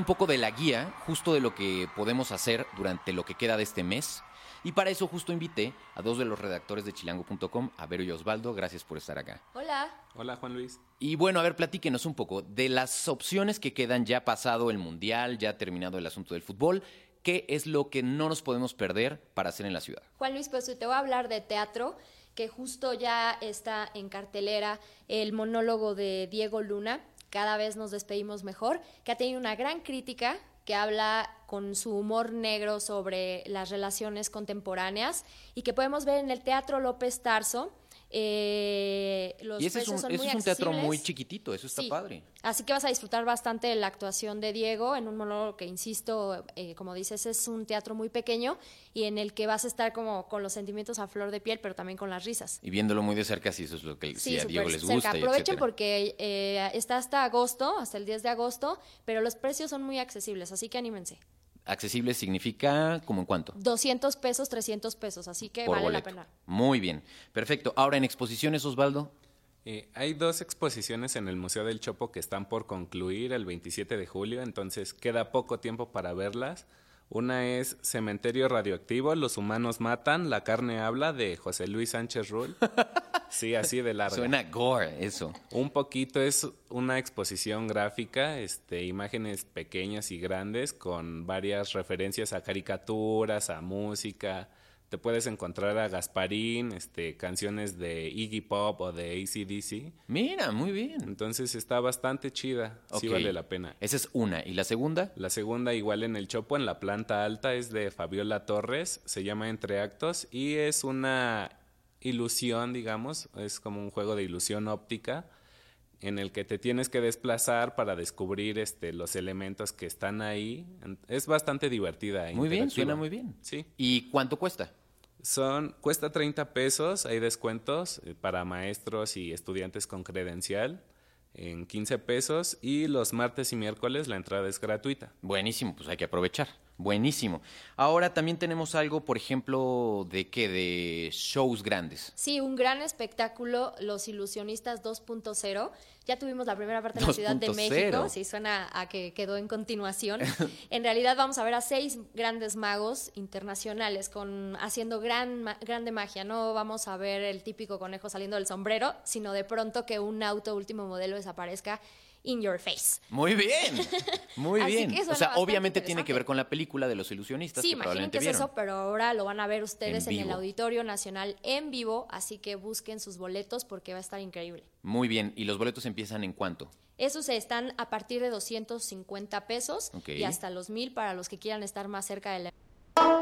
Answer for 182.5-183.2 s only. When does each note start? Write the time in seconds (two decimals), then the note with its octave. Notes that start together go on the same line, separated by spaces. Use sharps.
182.97 E4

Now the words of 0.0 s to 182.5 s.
un poco de la guía, justo de lo que podemos hacer durante lo que queda de este mes. Y para eso justo invité a dos de los redactores de chilango.com, a Vero y Osvaldo. Gracias por estar acá. Hola. Hola Juan Luis. Y bueno, a ver, platíquenos un poco de las opciones que quedan ya pasado el Mundial, ya terminado el asunto del fútbol. ¿Qué es lo que no nos podemos perder para hacer en la ciudad? Juan Luis, pues te voy a hablar de teatro, que justo ya está en cartelera el monólogo de Diego Luna, Cada vez nos despedimos mejor, que ha tenido una gran crítica que habla con su humor negro sobre las relaciones contemporáneas y que podemos ver en el Teatro López Tarso. Eh, los y ese es un, son ese muy es un teatro muy chiquitito, eso está Sí. padre. Así que vas a disfrutar bastante de la actuación de Diego en un monólogo que, insisto, eh, como dices, es un teatro muy pequeño y en el que vas a estar como con los sentimientos a flor de piel, pero también con las risas. Y viéndolo muy de cerca, si eso es lo que si a Diego les cerca. gusta. y Aprovechen porque eh, está hasta agosto, hasta el 10 de agosto, pero los precios son muy accesibles, así que anímense. Accesible significa como en cuánto. 200 pesos, 300 pesos, así que Por vale boleto. la pena. Muy bien. Perfecto. Ahora en exposiciones, Osvaldo. Eh, hay dos exposiciones en el Museo del Chopo que están por concluir el 27 de julio, entonces queda poco tiempo para verlas. Una es Cementerio Radioactivo, Los Humanos Matan, La Carne Habla, de José Luis Sánchez Rull. Sí, así de larga. Suena gore, eso. Un poquito es una exposición gráfica, este, imágenes pequeñas y grandes con varias referencias a caricaturas, a música. Te puedes encontrar a Gasparín, este, canciones de Iggy Pop o de ACDC. Mira, muy bien. Entonces está bastante chida, sí Ok. vale la pena. Esa es una. ¿Y la segunda? La segunda, igual en el Chopo, en la planta alta, es de Fabiola Torres, se llama Entre Actos y es una ilusión, digamos, es como un juego de ilusión óptica en el que te tienes que desplazar para descubrir este, los elementos que están ahí. Es bastante divertida. e Muy bien, suena muy bien. Sí. ¿Y cuánto cuesta? Son, cuesta 30 pesos, hay descuentos eh, para maestros y estudiantes con credencial en 15 pesos y los martes y miércoles la entrada es gratuita. Buenísimo, pues hay que aprovechar. Buenísimo. Ahora también tenemos algo, por ejemplo, de qué, de shows grandes. Sí, un gran espectáculo, Los Ilusionistas 2.0. Ya tuvimos la primera parte en la Ciudad de 2.0. México, sí suena a que quedó en continuación. en realidad vamos a ver a seis grandes magos internacionales con haciendo gran ma- grande magia. No vamos a ver el típico conejo saliendo del sombrero, sino de pronto que un auto último modelo desaparezca in your face. Muy bien, muy bien. O sea, obviamente tiene que ver con la película de los ilusionistas. Sí, que probablemente que es vieron. eso, pero ahora lo van a ver ustedes En en, el. Auditorio Nacional en vivo, así que busquen sus boletos porque va a estar increíble. Muy bien. ¿Y los boletos empiezan en cuánto? Esos están a partir de 250 pesos y hasta los 1000 para los que quieran estar más cerca de la